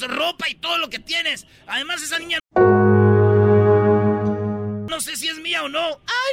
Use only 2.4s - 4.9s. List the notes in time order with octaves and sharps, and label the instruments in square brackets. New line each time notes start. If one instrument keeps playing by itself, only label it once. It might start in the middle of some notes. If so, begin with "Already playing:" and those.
[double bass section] G#2 G#3 [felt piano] F#4 A#4